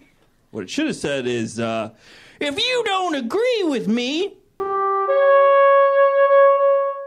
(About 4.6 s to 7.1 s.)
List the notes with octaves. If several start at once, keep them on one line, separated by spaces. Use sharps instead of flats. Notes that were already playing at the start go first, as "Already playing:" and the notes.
Already playing: G4
C#5
C#5
C#5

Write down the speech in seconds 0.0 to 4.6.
What it should have said is, "If you don't agree with me,